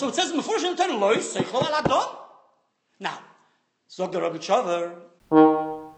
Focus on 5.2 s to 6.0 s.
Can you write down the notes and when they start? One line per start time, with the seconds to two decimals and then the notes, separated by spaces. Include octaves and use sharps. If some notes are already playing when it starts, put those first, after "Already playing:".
5.32 D#3